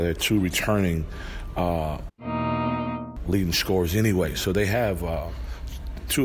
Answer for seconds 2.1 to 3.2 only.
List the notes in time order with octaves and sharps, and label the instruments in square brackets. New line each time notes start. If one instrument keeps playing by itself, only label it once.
[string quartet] E2 B2 A#3 D#4